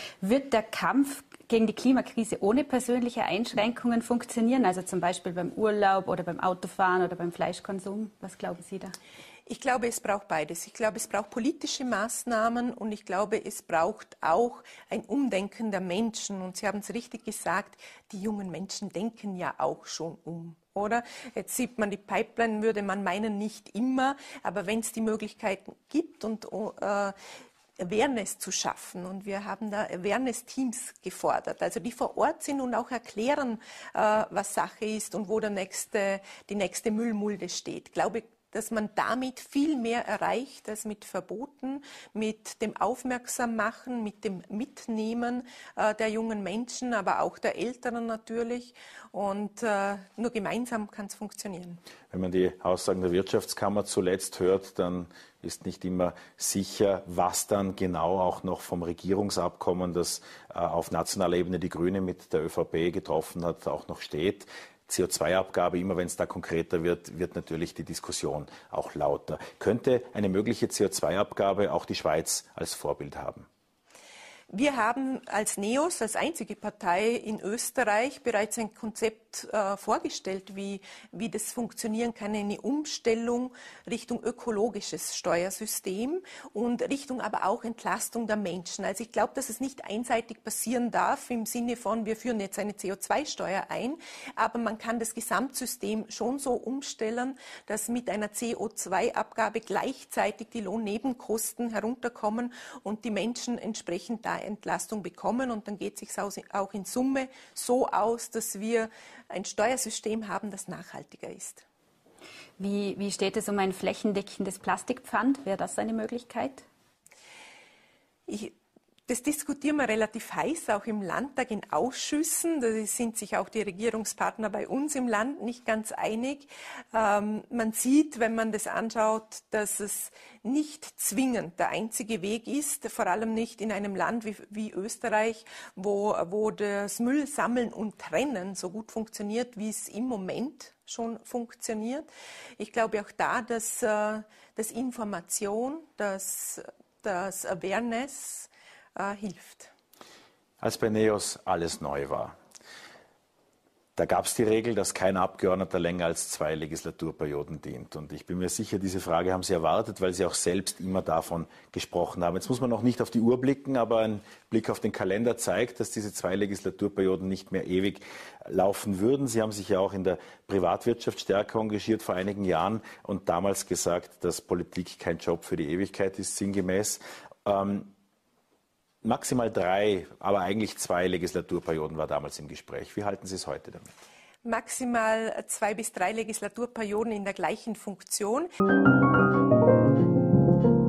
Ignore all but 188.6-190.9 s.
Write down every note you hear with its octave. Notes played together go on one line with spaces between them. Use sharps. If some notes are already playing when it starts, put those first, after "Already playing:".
Already playing: G3 D#6
C#4 G6
C3 F6
C3 C#6
F6
G3 D#6
C#4 C#6
A#2 D#5
A#4
A#2 C5
C#3
F3
C4
C#2
F3
A#3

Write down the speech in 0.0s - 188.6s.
wird der Kampf gegen die Klimakrise ohne persönliche Einschränkungen funktionieren? Also zum Beispiel beim Urlaub oder beim Autofahren oder beim Fleischkonsum? Was glauben Sie da? Ich glaube, es braucht beides. Ich glaube, es braucht politische Maßnahmen und ich glaube, es braucht auch ein Umdenken der Menschen. Und Sie haben es richtig gesagt, die jungen Menschen denken ja auch schon um. Oder? Jetzt sieht man die Pipeline, würde man meinen, nicht immer, aber wenn es die Möglichkeiten gibt und äh, Awareness zu schaffen. Und wir haben da Awareness-Teams gefordert, also die vor Ort sind und auch erklären, äh, was Sache ist und wo der nächste, die nächste Müllmulde steht. Glaube, dass man damit viel mehr erreicht als mit Verboten, mit dem Aufmerksammachen, mit dem Mitnehmen äh, der jungen Menschen, aber auch der Älteren natürlich. Und äh, nur gemeinsam kann es funktionieren. Wenn man die Aussagen der Wirtschaftskammer zuletzt hört, dann ist nicht immer sicher, was dann genau auch noch vom Regierungsabkommen, das äh, auf nationaler Ebene die Grüne mit der ÖVP getroffen hat, auch noch steht. CO2-Abgabe, immer wenn es da konkreter wird, wird natürlich die Diskussion auch lauter. Könnte eine mögliche CO2-Abgabe auch die Schweiz als Vorbild haben? Wir haben als NEOS, als einzige Partei in Österreich, bereits ein Konzept äh, vorgestellt, wie, wie das funktionieren kann, eine Umstellung Richtung ökologisches Steuersystem und Richtung aber auch Entlastung der Menschen. Also ich glaube, dass es nicht einseitig passieren darf im Sinne von, wir führen jetzt eine CO2-Steuer ein, aber man kann das Gesamtsystem schon so umstellen, dass mit einer CO2-Abgabe gleichzeitig die Lohnnebenkosten herunterkommen und die Menschen entsprechend da Entlastung bekommen und dann geht es sich auch in Summe so aus, dass wir ein Steuersystem haben, das nachhaltiger ist. Wie, wie steht es um ein flächendeckendes Plastikpfand? Wäre das eine Möglichkeit? Ich, das diskutieren wir relativ heiß, auch im Landtag, in Ausschüssen. Da sind sich auch die Regierungspartner bei uns im Land nicht ganz einig. Ähm, man sieht, wenn man das anschaut, dass es nicht zwingend der einzige Weg ist, vor allem nicht in einem Land wie, wie Österreich, wo, wo das Müll sammeln und trennen so gut funktioniert, wie es im Moment schon funktioniert. Ich glaube auch da, dass, äh, dass Information, dass, dass Awareness, äh, hilft. Als bei NEOS alles neu war, Da gab es die Regel, dass kein Abgeordneter länger als zwei Legislaturperioden dient. Und ich bin mir sicher, diese Frage haben Sie erwartet, weil Sie auch selbst immer davon gesprochen haben. Jetzt muss man noch nicht auf die Uhr blicken, aber ein Blick auf den Kalender zeigt, dass diese zwei Legislaturperioden nicht mehr ewig laufen würden. Sie haben sich ja auch in der Privatwirtschaft stärker engagiert vor einigen Jahren und damals gesagt, dass Politik kein Job für die Ewigkeit ist, sinngemäß. Ähm, maximal drei, aber eigentlich zwei Legislaturperioden war damals im Gespräch. Wie halten Sie es heute damit? maximal zwei bis drei Legislaturperioden in der gleichen Funktion.